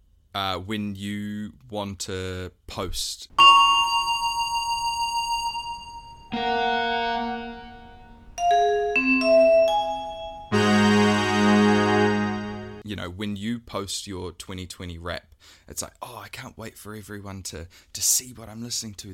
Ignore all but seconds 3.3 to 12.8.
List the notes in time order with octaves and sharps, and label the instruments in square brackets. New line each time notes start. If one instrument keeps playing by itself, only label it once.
[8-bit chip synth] A#5 [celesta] C#6 F7
[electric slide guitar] A#3 A#4 [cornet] F#5
[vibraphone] F5
G#4
C4
E5
G#5
[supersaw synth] G#2 G#3 F#4 G#4 A#5 G6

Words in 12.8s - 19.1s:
you know, when you post your 2020 rap, it's like, oh, I can't wait for everyone to to see what I'm listening to